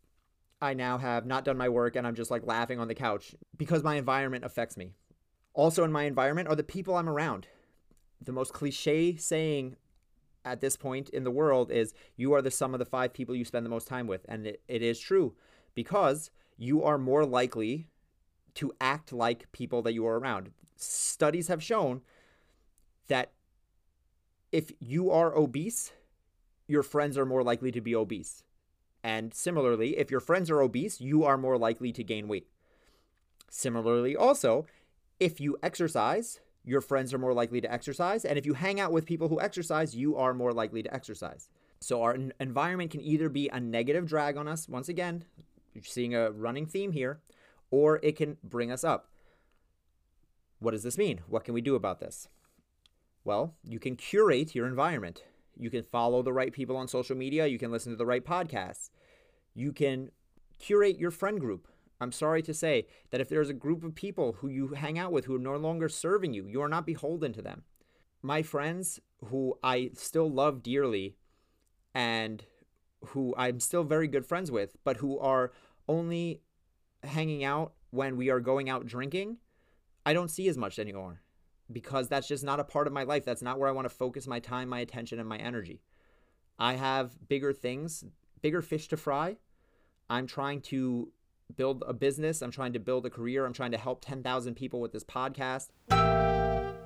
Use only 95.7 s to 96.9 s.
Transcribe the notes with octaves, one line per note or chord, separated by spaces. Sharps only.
A1 A3 A#3 G4 G5 E6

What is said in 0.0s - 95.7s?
I now have not done my work and I'm just like laughing on the couch because my environment affects me. Also, in my environment are the people I'm around. The most cliche saying at this point in the world is you are the sum of the five people you spend the most time with. And it, it is true because you are more likely to act like people that you are around. Studies have shown that if you are obese, your friends are more likely to be obese. And similarly, if your friends are obese, you are more likely to gain weight. Similarly, also, if you exercise, your friends are more likely to exercise. And if you hang out with people who exercise, you are more likely to exercise. So our environment can either be a negative drag on us, once again, you're seeing a running theme here, or it can bring us up. What does this mean? What can we do about this? Well, you can curate your environment. You can follow the right people on social media. You can listen to the right podcasts. You can curate your friend group. I'm sorry to say that if there's a group of people who you hang out with who are no longer serving you, you are not beholden to them. My friends who I still love dearly and who I'm still very good friends with, but who are only hanging out when we are going out drinking, I don't see as much anymore because that's just not a part of my life. That's not where I want to focus my time, my attention, and my energy. I have bigger things, bigger fish to fry. I'm trying to build a business. I'm trying to build a career. I'm trying to help 10,000 people with this podcast.